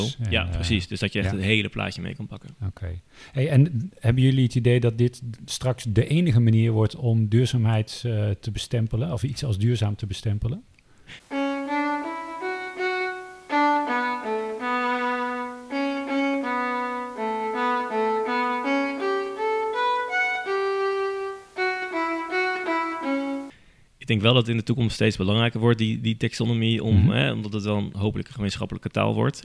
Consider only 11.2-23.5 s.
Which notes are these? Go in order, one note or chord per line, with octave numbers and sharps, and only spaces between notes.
C#4
D4
E4
F#4
F#4
D4
B3
A3
B3
C#4
C#4
B3
A3
B3
A3
B3
C#4
G4
A4
B4
F#5
G4
F#4
E4
F#4
E4
C#4